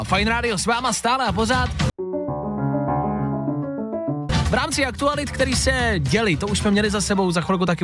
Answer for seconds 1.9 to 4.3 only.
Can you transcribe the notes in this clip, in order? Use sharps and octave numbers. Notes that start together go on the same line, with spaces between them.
F#3
D4
D2
G#3
C#3
D4
D2
G#3
C#3
E4
D3
C#4
A3
E4
D3